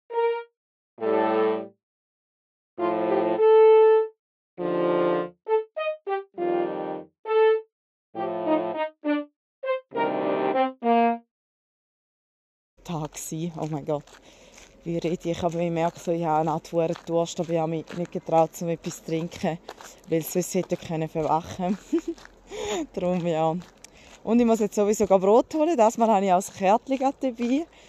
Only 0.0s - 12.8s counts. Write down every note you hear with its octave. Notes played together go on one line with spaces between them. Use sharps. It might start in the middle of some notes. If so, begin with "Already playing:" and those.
A#4
A2 G3 A4
A2 F3 F4
G4
A4
D#2 D3 F3
A4
D#5
G4
F2 D#3 G3 F4
A4
A2 F3 G4
D#4
D#4
D4
C5
D2 C3 D#3 G3 A#4
D4
C4
A#3